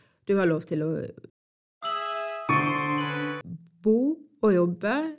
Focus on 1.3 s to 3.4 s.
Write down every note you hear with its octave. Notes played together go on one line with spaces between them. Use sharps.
G#4 E5 D#6 E6 F#7
D3 C5 C6 C#6 A6 D7 D#7
C#4 B4 F#7